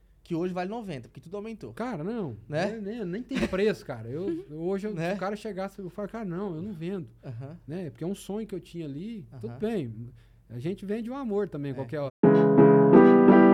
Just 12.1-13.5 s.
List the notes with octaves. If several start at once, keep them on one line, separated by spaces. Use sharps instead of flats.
C#3 E3 G#3
C#3 E3 G#3
G3 B3 E4 G4
G3 B3 E4 G4